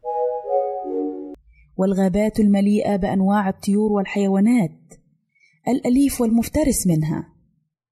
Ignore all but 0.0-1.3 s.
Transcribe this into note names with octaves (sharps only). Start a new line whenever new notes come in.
B4 D#5 G#5
G#4 C#5 F#5
D4 F#4 A#4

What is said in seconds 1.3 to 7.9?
والغابات المليئة بأنواع الطيور والحيوانات الأليف والمفترس منها